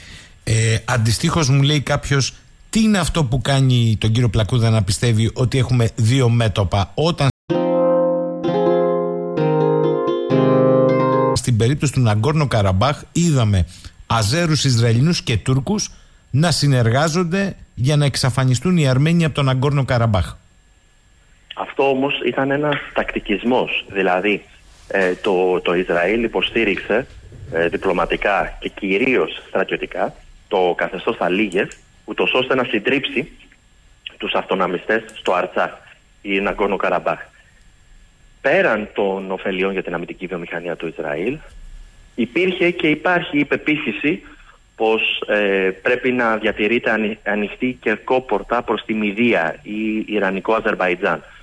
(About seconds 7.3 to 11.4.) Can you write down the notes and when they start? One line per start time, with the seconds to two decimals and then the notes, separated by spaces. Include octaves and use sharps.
7.50 F3 C4 D#4
8.44 F3 C4 F4
8.54 G#4
8.66 F4
9.37 D#3 C4 A#4
9.60 G#4
9.84 F4
10.07 F4
10.30 C3 D#3 G#3 C4
10.89 C5
11.00 A#4
11.12 G#4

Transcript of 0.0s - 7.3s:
Ε, Αντιστοίχως, μου λέει κάποιος, τι είναι αυτό που κάνει τον κύριο Πλακούδα να πιστεύει ότι έχουμε δύο μέτωπα, όταν